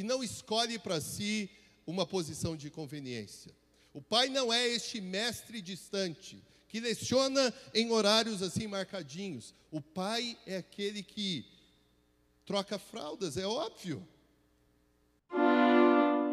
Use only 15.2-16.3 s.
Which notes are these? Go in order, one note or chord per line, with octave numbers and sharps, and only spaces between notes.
B3 D4 F4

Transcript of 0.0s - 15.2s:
não escolhe para si uma posição de conveniência. O pai não é este mestre distante que leciona em horários assim marcadinhos. O pai é aquele que troca fraldas, é óbvio